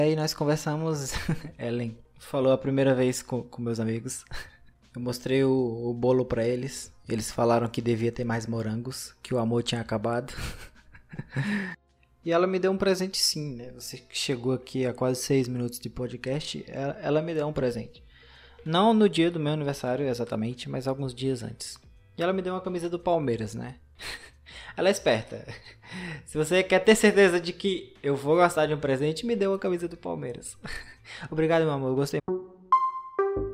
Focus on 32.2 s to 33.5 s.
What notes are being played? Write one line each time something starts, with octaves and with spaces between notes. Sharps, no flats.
F#3
C6
G4
G#1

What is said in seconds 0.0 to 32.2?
aí nós conversamos, Ellen falou a primeira vez com, com meus amigos. Eu mostrei o, o bolo para eles. Eles falaram que devia ter mais morangos, que o amor tinha acabado. e ela me deu um presente sim, né? Você que chegou aqui há quase seis minutos de podcast, ela, ela me deu um presente. Não no dia do meu aniversário exatamente, mas alguns dias antes. E ela me deu uma camisa do Palmeiras, né? Ela é esperta. Se você quer ter certeza de que eu vou gostar de um presente, me dê uma camisa do Palmeiras. Obrigado, meu amor. Eu gostei